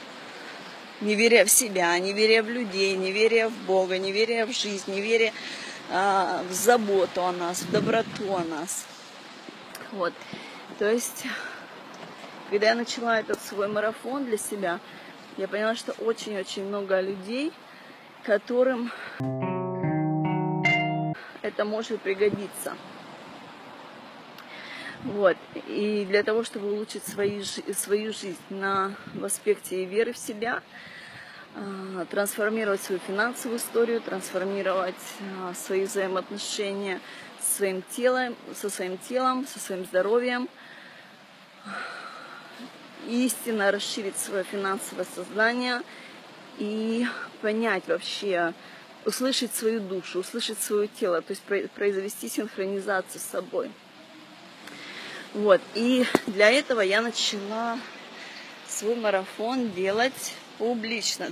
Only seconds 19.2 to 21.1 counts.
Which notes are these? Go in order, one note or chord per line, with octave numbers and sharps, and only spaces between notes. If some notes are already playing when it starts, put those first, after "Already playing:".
Already playing: C3
F#3
D#3
F#3
D#3 F5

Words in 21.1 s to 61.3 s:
это может пригодиться. Вот. И для того, чтобы улучшить свою, свою жизнь на, в аспекте веры в себя, а, трансформировать свою финансовую историю, трансформировать а, свои взаимоотношения со своим телом, со своим телом, со своим здоровьем, истинно расширить свое финансовое сознание и понять вообще, услышать свою душу, услышать свое тело, то есть произвести синхронизацию с собой. Вот. И для этого я начала свой марафон делать публично.